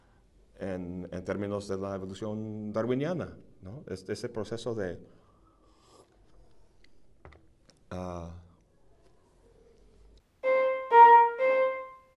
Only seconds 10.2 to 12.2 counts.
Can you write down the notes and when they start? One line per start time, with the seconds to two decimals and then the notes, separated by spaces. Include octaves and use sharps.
10.44 C5
10.91 A#4
11.40 C5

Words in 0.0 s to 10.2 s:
en, términos de la evolución darwiniana, ¿no? Es- ese proceso de ah,